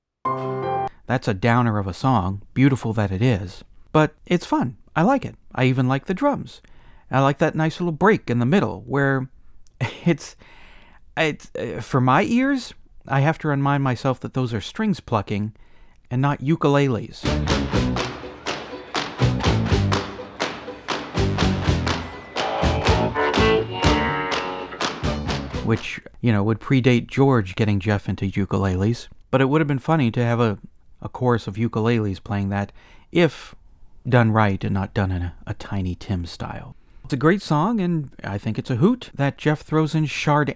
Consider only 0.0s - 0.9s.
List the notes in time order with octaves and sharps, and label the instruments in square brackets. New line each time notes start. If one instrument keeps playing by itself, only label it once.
[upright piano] C3 C6
G3
F2 G5